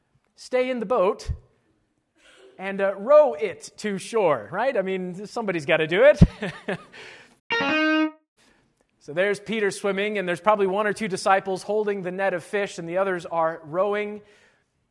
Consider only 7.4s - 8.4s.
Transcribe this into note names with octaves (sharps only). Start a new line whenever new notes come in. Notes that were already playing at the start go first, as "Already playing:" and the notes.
A#4
C#4
D#4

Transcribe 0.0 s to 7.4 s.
stay in the boat and uh, row it to shore, right? I mean, somebody's got to do it.